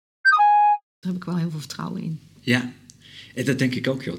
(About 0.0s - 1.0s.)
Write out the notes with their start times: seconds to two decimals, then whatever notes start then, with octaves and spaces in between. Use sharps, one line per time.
0.25 G6
0.31 D#6
0.38 G#5